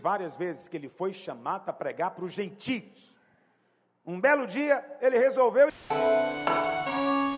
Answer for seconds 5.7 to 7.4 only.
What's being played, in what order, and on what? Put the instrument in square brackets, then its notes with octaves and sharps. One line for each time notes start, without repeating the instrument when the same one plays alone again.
[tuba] D3 [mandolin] C4 E4 B4 [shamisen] A4 [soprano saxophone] F#5
[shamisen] E3 [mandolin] C#6
[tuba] C#4 [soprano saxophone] C#5 [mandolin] A#5 B5 D6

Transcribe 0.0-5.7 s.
várias vezes que ele foi chamado a pregar para os gentios. Um belo dia, ele resolveu